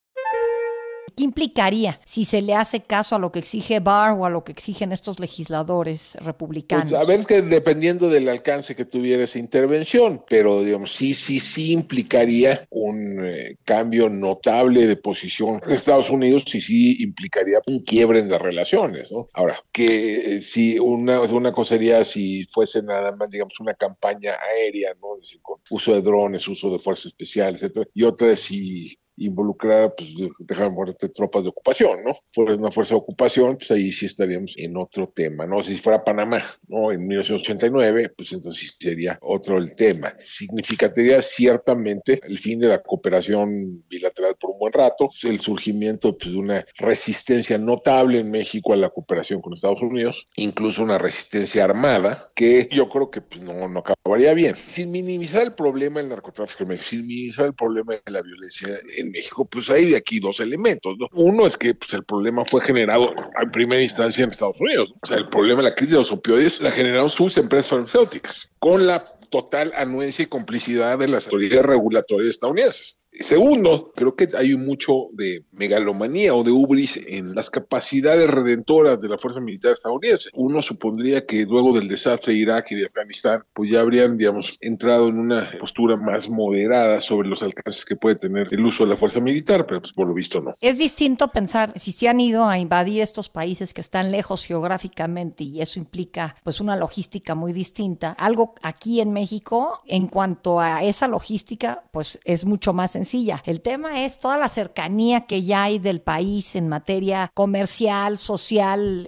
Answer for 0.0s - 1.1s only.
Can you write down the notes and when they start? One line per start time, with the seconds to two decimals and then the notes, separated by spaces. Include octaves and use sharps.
0.17 C5
0.25 A5
0.33 A#4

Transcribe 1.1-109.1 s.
¿Y qué implicaría si se le hace caso a lo que exige Barr o a lo que exigen estos legisladores republicanos? Pues, a ver, es que dependiendo del alcance que tuviera esa intervención, pero digamos, sí, sí, sí implicaría un eh, cambio notable de posición de Estados Unidos y sí implicaría un quiebre en las relaciones, ¿no? Ahora, que eh, si una, una cosa sería si fuese nada más, digamos, una campaña aérea, ¿no? Es uso de drones, uso de fuerzas especiales, etcétera, y otra si involucrar, pues dejar ponerte tropas de ocupación, ¿no? Fuera una fuerza de ocupación, pues ahí sí estaríamos en otro tema, ¿no? Si fuera Panamá, ¿no? En 1989, pues entonces sería otro el tema. Significaría ciertamente el fin de la cooperación bilateral por un buen rato, el surgimiento pues, de una resistencia notable en México a la cooperación con Estados Unidos, incluso una resistencia armada, que yo creo que pues, no, no acabaría bien. Sin minimizar el problema del narcotráfico en México, sin minimizar el problema de la violencia en México, pues hay aquí dos elementos. ¿no? Uno es que pues, el problema fue generado en primera instancia en Estados Unidos. El problema de la crisis de los opioides la generaron sus empresas farmacéuticas, con la total anuencia y complicidad de las autoridades regulatorias estadounidenses. Segundo, creo que hay mucho de megalomanía o de ubris en las capacidades redentoras de la fuerza militar estadounidense. Uno supondría que luego del desastre de Irak y de Afganistán, pues ya habrían, digamos, entrado en una postura más moderada sobre los alcances que puede tener el uso de la fuerza militar, pero pues por lo visto no. Es distinto pensar si se han ido a invadir estos países que están lejos geográficamente y eso implica pues una logística muy distinta. Algo aquí en México, en cuanto a esa logística, pues es mucho más sencilla. El tema es toda la cercanía que ya hay del país en materia comercial, social.